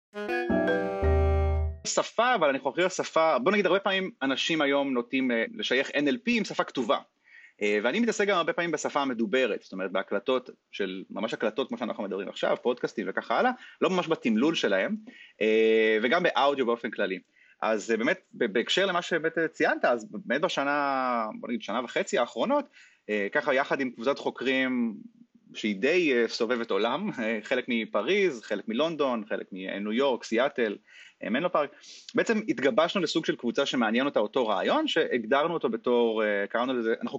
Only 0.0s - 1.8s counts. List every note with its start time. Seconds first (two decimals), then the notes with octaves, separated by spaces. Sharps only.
0.15 G#3
0.28 B3 F4 G#6
0.50 B1 G3 E5
0.68 B4
1.02 D#2 C3 A#6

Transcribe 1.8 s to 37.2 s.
שפה, אבל אני חוקר שפה, בוא נגיד הרבה פעמים אנשים היום נוטים לשייך NLP עם שפה כתובה. אה, ואני מתעסק גם הרבה פעמים בשפה המדוברת, זאת אומרת בהקלטות של, ממש הקלטות כמו שאנחנו מדברים עכשיו, פודקאסטים וככה הלאה, לא ממש בתמלול שלהם, אה, וגם באודיו באופן כללי. אז באמת, בהקשר למה שבאמת ציינת, אז באמת בשנה, בוא נגיד שנה וחצי האחרונות, ככה יחד עם קבוצת חוקרים שהיא די אה, סובבת עולם, אה, חלק מפריז, חלק מלונדון, חלק מניו יורק, סיאטל, אה, מנלו פארק. בעצם התגבשנו לסוג של קבוצה שמעניין אותה אותו רעיון, שהגדרנו אותו בתור, קראנו לזה, אנחנו